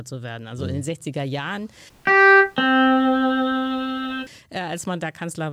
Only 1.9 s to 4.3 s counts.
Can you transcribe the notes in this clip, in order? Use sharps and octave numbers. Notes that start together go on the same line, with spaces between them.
G4
C4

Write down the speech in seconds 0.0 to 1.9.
zu werden. Also in den 60er mhm. Jahren,